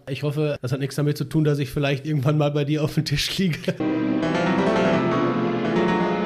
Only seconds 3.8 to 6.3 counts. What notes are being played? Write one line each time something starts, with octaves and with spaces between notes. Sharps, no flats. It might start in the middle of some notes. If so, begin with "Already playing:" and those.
Already playing: B2 D#3 G3 C4 E4
E3
F3
F#3
G3
A3
F3
E3
C3 F3 A3 D4 F4 G#4
B2
E3
F#3
F#3
G#3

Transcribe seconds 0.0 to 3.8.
Ich hoffe, das hat nichts damit zu tun, dass ich vielleicht irgendwann mal bei dir auf dem Tisch liege.